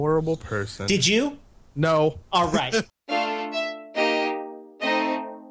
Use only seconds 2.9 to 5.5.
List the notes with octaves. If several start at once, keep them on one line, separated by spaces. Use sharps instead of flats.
A3 D4 F4 A4 F5
E5
A#3 D#4 G4 D#5
A3 C4 D#4 D#5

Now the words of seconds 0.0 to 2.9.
horrible person. Did you? No. All right.